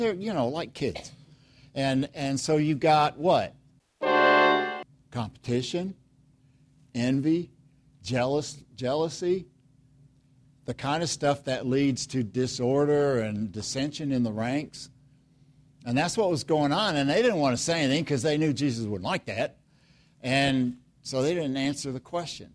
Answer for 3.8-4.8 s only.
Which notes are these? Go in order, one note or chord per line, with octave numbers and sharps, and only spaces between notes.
D2 G#3 D4 F#4 G4 C5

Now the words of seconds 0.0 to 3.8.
They're, you know, like kids. And, and so you've got what?